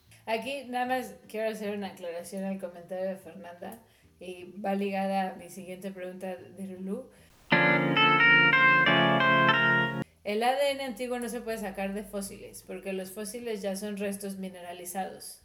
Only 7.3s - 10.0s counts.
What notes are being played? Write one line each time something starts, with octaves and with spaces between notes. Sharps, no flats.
D3 F3 A#3 C#4 D4
A4
A#4
C5
C#3 F3 A3 C#4 D5
C5
A4
A#4